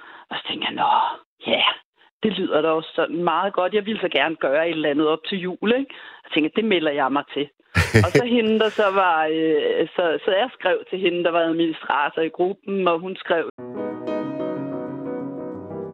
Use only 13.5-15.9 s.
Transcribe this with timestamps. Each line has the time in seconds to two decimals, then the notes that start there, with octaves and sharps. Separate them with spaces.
13.58 B2
13.74 G#3 B3 D#4
13.90 B2
14.07 G#3 B3 D#4
14.23 C#3
14.40 F#3 B3 D#4
14.56 C#3
14.72 F#3 B3 D#4
14.88 C#3
15.05 F#3 B3 D#4
15.21 C#3
15.38 F#3 B3 D#4
15.54 G2
15.70 E3 G3 A#3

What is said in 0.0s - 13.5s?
Og så tænkte jeg, nå, ja, yeah, det lyder da også sådan meget godt. Jeg ville så gerne gøre et eller andet op til jul. Ikke? Jeg tænkte, det melder jeg mig til. og så hende, der så var... Øh, så, så jeg skrev til hende, der var administrator i gruppen, og hun skrev